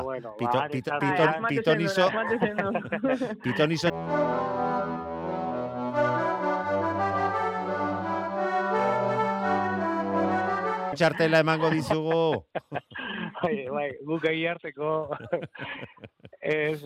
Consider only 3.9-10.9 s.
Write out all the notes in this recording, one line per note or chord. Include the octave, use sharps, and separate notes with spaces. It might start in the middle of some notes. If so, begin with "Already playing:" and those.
Already playing: E2
B2 D4
G3 C4
E2 B3
E2
E2
F#3
B2
B2
B2 D4
F#3 E4
F#3 D4
G2 D4
E4
G2
G4
F#3
G4
F#3 A4
G2
D4
F#3
G3 E4
G3
F#4
G3
B2 A4
G3
A4
G3
G2 F#4
G2
E4
G2
F#3 E4
F#4
F#3
G4
F#3
A4